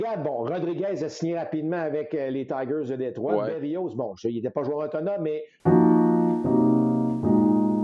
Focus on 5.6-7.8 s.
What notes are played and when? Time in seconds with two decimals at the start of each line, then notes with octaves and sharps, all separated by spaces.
5.65 F3 A#3 D#4 F#4
6.44 C3 F#3 A#3 D#4 F#4
7.23 A#2 G#3 D#4 F#4